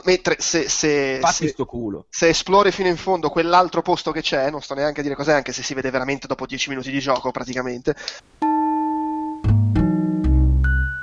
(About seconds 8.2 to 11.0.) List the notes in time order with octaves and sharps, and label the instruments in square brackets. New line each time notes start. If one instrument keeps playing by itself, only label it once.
[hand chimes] D#4 A5
[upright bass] G#2 A#3
[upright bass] E3 F#3 [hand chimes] D#4
[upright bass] C2
[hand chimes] F#6